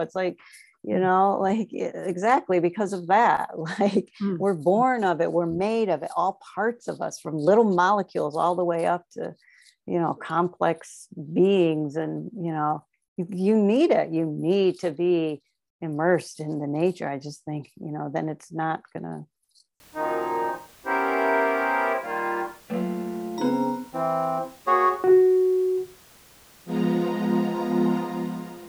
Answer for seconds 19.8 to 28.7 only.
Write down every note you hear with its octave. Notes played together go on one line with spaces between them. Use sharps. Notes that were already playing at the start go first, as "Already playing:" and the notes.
F#2 A#2 D#3 F3 D#4
B3 C#4 E4 G4 A#4 C5
D#3 G3 A#3 F4
F#3 A3 A#3 F4 B4
C#3 B3 C4 D#4 B4 A#5
E3 C4
A#3 F#4 G#4 C#5
F#4
F3 G#3 B3 F4 A#5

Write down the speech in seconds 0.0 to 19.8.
It's like you mm. know like exactly because of that like mm. we're born of it we're made of it all parts of us from little molecules all the way up to you know complex beings and you know you, you need it you need to be immersed in the nature i just think you know then it's not gonna